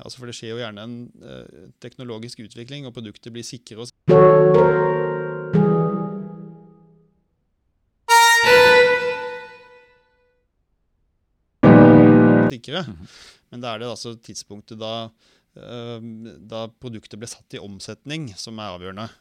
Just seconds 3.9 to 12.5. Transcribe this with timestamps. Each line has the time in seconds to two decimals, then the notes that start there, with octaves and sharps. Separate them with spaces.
4.08 D#3 F#3 F#4 A4 C#5
4.54 A#4 C5
5.54 E3 G3 G#4
8.10 A#4 A#5
8.45 B4 A5
11.63 A#2 D#3 F3 G3 B3 G4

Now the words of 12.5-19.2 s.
sikrere. Men da er det altså tidspunktet da, eh, da produktet ble satt i omsetning, som er avgjørende.